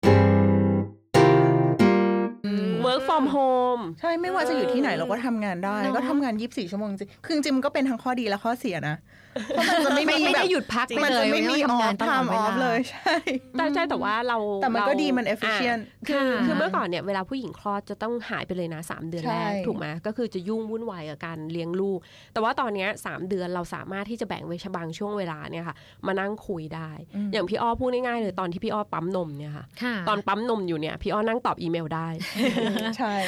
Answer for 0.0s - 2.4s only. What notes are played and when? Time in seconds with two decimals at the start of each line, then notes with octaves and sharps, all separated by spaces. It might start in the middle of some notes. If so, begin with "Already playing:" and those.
0.03 G2 E3 G3 C4 G#4
1.14 C3 D#3 E4 F4 G4 A#4
1.79 G3 A#3 F4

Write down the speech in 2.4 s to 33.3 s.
ม work from home ใช่ ไม่ว่าจะอยู่ที่ไหนเราก็ทำงานได้เนอะก็ทำงาน 24 ชั่วโมงจริงคือจริงๆมันก็เป็นทั้งข้อดีและข้อเสียนะ เพราะมันจะไม่ไม่มีไม่แบได้บหยุดพักไปมันเลจะยไม่มีอทำองานฟตลอดทำเวออลาฟเลยใช่ แต่ใช่แต่ว่าเราแต่มันก็เราดีมัน efficient อะคือค่ะคือเมื่อก่อนเนี่ยเวลาผู้หญิงคลอดจะต้องหายไปเลยนะ 3 เดือนใช่แรกถูกไหมก็คือจะยุ่งวุ่นวายกับการเลี้ยงลูก แต่ว่าตอนเนี้ยสามเดือนเราสามารถที่จะแบ่งไว้บางช่วงเวลาเนี่ยค่ะมานั่งคุยได้อย่างพี่อ้อพูดง่ายๆเลยตอนที่พี่อ้อปั๊มนมเนี่ยค่ะค่ะตอนปั๊มนมอยู่เนี่ยพี่อ้อนั่งตอบอีเมลได้ใช่